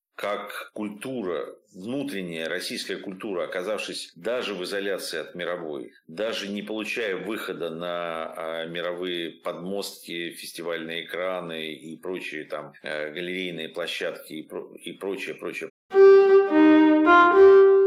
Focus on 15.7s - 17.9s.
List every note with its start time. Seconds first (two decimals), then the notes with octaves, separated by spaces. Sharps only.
15.93 G4
16.49 D#4
17.06 F4
17.34 G4